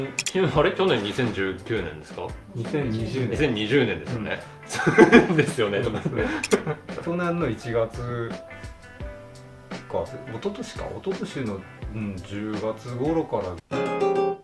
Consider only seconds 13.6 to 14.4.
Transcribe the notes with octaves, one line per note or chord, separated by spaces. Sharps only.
D#2 C#3 F3 G#3
G#4
G4
G4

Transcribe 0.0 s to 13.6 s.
あれ？去年2019年ですか？2020年2020年ですよね、ですよね。去年の1月 か。一昨年か。一昨年の、うん、10月頃から